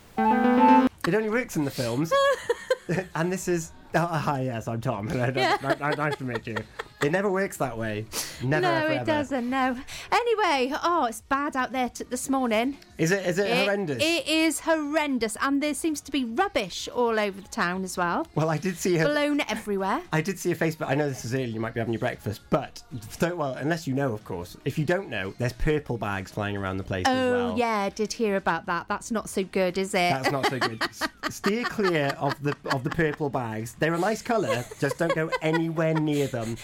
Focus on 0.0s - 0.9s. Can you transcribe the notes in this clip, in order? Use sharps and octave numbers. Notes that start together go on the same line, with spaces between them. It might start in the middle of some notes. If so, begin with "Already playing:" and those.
A3 G5
A5
B3 G5
B3
C4 A5
C4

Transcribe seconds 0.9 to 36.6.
It only works in the films. and this is. Oh, hi, yes, I'm Tom. Yeah. nice, nice to meet you. It never works that way. Never, no, ever, it ever. doesn't. No. Anyway, oh, it's bad out there t- this morning. Is it? Is it, horrendous? It is horrendous, and there seems to be rubbish all over the town as well. well, I did see her. Blown everywhere. I did see a Facebook. I know this is early. You might be having your breakfast, but so, well, unless you know, of course. If you don't know, there's purple bags flying around the place as Oh well. yeah, I did hear about that. That's not so good, is it? That's not so good. S- Steer clear of the of the purple bags. They're a nice colour. Just don't go anywhere near them.